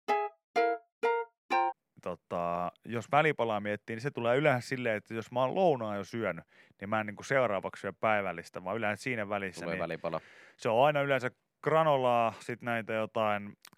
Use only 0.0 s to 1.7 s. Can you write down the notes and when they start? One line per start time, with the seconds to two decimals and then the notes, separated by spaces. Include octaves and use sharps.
0.08 G#4 E5 G#5
0.56 E4 A#4 F5
1.03 A#4 F5 A#5
1.50 F4 C5 G5 A#5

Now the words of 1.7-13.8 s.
tota, jos välipalaa miettii, niin se tulee yleensä silleen, että jos mä oon lounaa jo syönyt, niin mä en niin seuraavaksi syö päivällistä, vaan yleensä siinä välissä. Tulee Niin välipala. se on aina yleensä granolaa, sitten näitä jotain